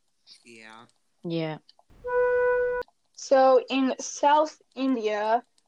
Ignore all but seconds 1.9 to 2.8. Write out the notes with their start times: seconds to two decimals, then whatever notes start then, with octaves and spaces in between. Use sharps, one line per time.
2.05 B4